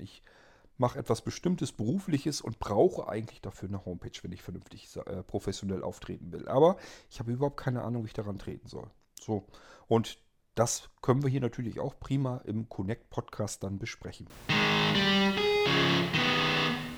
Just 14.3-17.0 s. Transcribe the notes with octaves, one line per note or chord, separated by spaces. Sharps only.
D#3 G#3
G3
G#4
C#3 F3
D#3 B3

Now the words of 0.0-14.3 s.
Ich mache etwas Bestimmtes Berufliches und brauche eigentlich dafür eine Homepage, wenn ich vernünftig äh, professionell auftreten will. Aber ich habe überhaupt keine Ahnung, wie ich daran treten soll. So. Und das können wir hier natürlich auch prima im Connect Podcast dann besprechen.